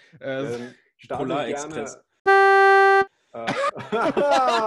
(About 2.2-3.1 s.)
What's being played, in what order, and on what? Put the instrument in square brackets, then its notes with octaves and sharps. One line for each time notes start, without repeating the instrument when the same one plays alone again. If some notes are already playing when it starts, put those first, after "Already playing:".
[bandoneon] G4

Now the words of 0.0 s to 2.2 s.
äh, Polar Express.